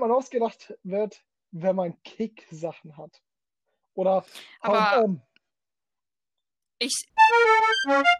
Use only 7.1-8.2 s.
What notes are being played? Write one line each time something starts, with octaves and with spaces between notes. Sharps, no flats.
A5
A#4
A4
A4
G6
C#4
F5